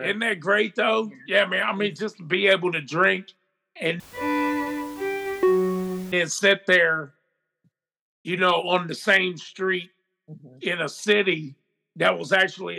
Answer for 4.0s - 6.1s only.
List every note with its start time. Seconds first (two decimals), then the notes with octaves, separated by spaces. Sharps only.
4.15 D4 B4
4.98 G4
5.43 F#3 F#4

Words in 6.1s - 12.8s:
then sit there, you know, on the same street Mhm. in a city that was actually